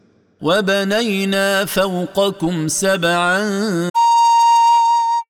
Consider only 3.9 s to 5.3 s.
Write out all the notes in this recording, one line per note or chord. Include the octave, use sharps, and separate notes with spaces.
A#5